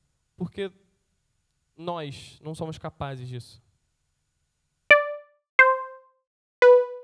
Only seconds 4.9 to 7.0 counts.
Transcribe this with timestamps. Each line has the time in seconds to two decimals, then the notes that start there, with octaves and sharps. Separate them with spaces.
4.91 D5
5.59 C5
6.62 B4